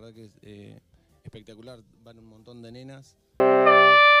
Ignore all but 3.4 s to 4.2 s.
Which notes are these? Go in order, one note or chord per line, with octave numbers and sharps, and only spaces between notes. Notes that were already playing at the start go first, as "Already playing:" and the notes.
Already playing: C3 G3 C4
D5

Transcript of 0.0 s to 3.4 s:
verdad que es eh, espectacular. Van un montón de nenas